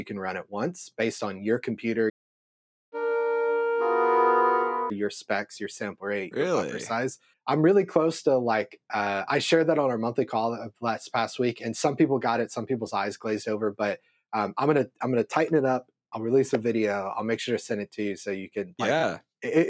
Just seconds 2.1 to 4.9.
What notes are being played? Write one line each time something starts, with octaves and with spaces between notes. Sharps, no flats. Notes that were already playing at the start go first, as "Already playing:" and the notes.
D4 A#4
B3 F4 F#4 G#4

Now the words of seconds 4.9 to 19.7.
your specs, your sample rate, your Really? buffer size. I'm really close to like uh, I shared that on our monthly call of last past week, and some people got it, some people's eyes glazed over. But um, I'm gonna I'm gonna tighten it up. I'll release a video. I'll make sure to send it to you so you can. Like, yeah. it-